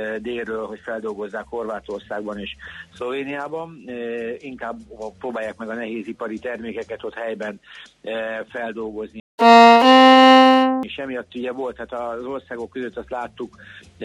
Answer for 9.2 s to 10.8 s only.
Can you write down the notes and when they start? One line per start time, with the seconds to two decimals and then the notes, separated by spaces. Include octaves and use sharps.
9.41 A#3
9.84 C4